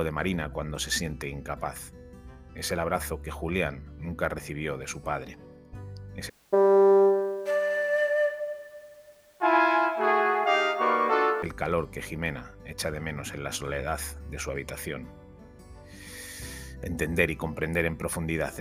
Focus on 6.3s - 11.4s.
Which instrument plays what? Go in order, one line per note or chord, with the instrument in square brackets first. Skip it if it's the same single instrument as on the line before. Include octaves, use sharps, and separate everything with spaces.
[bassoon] G3
[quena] D5
[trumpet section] E4 F4 G#5
A3 F#4 G#4
D#4 G4 F5
A#3 D#4 F#4 B4 D5 C#6
D4 F4 F#4 A4